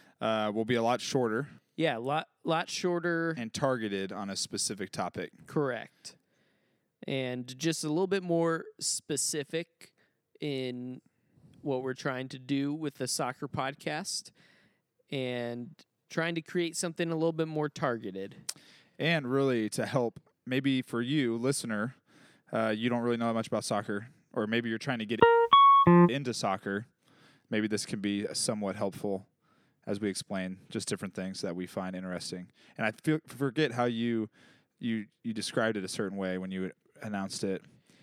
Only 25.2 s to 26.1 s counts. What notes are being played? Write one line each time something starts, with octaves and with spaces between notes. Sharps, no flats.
A#4
C#6
F3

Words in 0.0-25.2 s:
uh, will be a lot shorter Yeah, lot lot shorter. and targeted on a specific topic. Correct. And just a little bit more specific in what we're trying to do with the soccer podcast and trying to create something a little bit more targeted. and really to help maybe for you listener uh, you don't really know that much about soccer or maybe you're trying to get